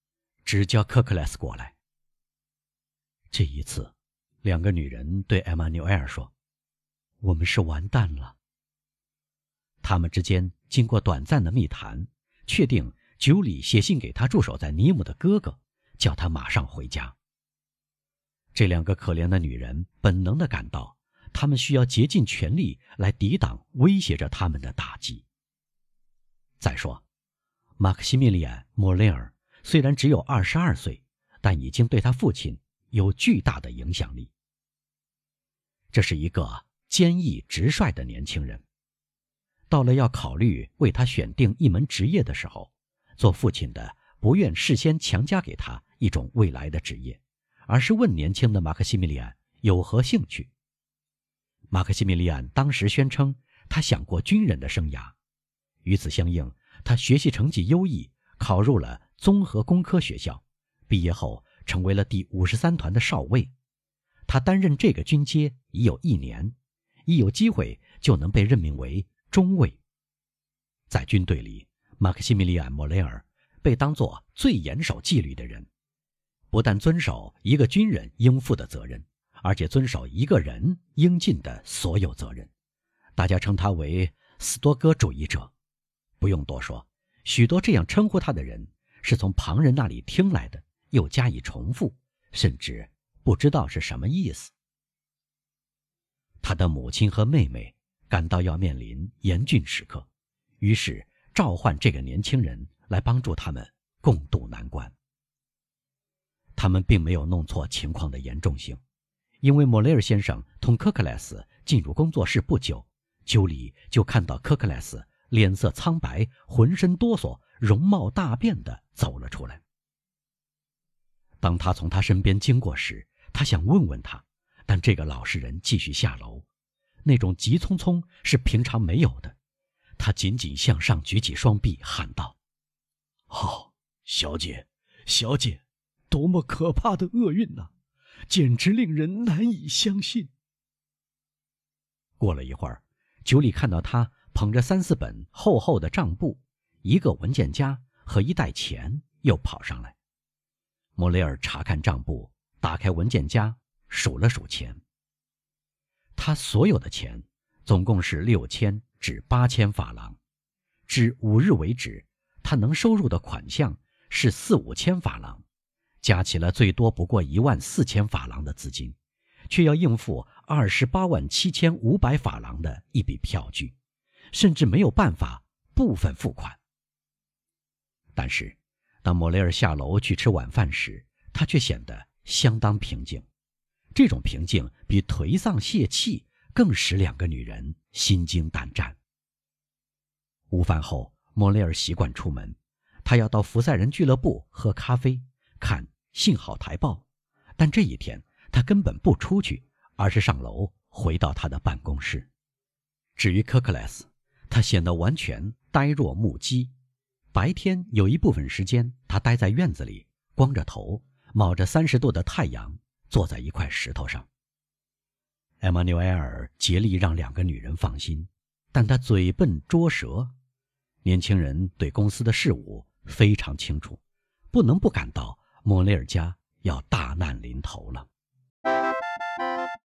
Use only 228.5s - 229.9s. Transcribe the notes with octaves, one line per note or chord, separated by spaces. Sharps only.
C4 E4 G4 E5 G5
C5 E5
F5 A5
F5 A5
C4 F4 G5 B5
F5 A5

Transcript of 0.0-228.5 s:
只叫科克莱斯过来。这一次，两个女人对艾玛纽埃尔说：“我们是完蛋了。”他们之间经过短暂的密谈，确定九里写信给他驻守在尼姆的哥哥，叫他马上回家。这两个可怜的女人本能的感到，他们需要竭尽全力来抵挡威胁着他们的打击。再说。马克西米利安·莫雷尔虽然只有二十二岁，但已经对他父亲有巨大的影响力。这是一个坚毅直率的年轻人。到了要考虑为他选定一门职业的时候，做父亲的不愿事先强加给他一种未来的职业，而是问年轻的马克西米利安有何兴趣。马克西米利安当时宣称他想过军人的生涯，与此相应。他学习成绩优异，考入了综合工科学校，毕业后成为了第五十三团的少尉。他担任这个军阶已有一年，一有机会就能被任命为中尉。在军队里，马克西米利安·莫雷尔被当作最严守纪律的人，不但遵守一个军人应负的责任，而且遵守一个人应尽的所有责任。大家称他为斯多哥主义者。不用多说，许多这样称呼他的人是从旁人那里听来的，又加以重复，甚至不知道是什么意思。他的母亲和妹妹感到要面临严峻时刻，于是召唤这个年轻人来帮助他们共度难关。他们并没有弄错情况的严重性，因为莫雷尔先生同科克莱斯进入工作室不久，九里就看到科克莱斯脸色苍白、浑身哆嗦、容貌大变的走了出来。当他从他身边经过时，他想问问他，但这个老实人继续下楼，那种急匆匆是平常没有的。他紧紧向上举起双臂，喊道：“哦，小姐，小姐！”多么可怕的厄运呐！简直令人难以相信。过了一会儿，九里看到他捧着三四本厚厚的账簿、一个文件夹和一袋钱，又跑上来。莫雷尔查看账簿，打开文件夹，数了数钱。他所有的钱总共是六千至八千法郎，至五日为止，他能收入的款项是四五千法郎。加起了最多不过一万四千法郎的资金，却要应付二十八万七千五百法郎的一笔票据，甚至没有办法部分付款。但是，当莫雷尔下楼去吃晚饭时，他却显得相当平静。这种平静比颓丧泄气更使两个女人心惊胆战。午饭后，莫雷尔习惯出门，他要到福赛人俱乐部喝咖啡，看。幸好台报，但这一天他根本不出去，而是上楼回到他的办公室。至于科克莱斯，他显得完全呆若木鸡。白天有一部分时间，他待在院子里，光着头，冒着三十度的太阳，坐在一块石头上。艾玛纽埃尔竭力让两个女人放心，但他嘴笨拙舌。年轻人对公司的事务非常清楚，不能不感到。莫雷尔家要大难临头了，